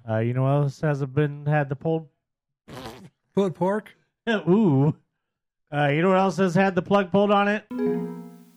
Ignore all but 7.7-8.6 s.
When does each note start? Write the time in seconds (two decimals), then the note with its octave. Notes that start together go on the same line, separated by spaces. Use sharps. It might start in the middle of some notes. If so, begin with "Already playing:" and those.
7.71 B3
7.79 G#4
7.86 F3
7.94 A#3